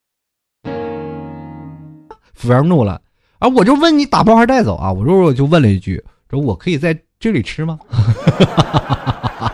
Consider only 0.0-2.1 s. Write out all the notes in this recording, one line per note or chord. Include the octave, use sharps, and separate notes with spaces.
F2 D#3 A#3 C#4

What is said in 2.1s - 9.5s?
服务员怒了啊，我就问你打包还是带走啊？我说我就问了一句，说我可以在。这里吃吗？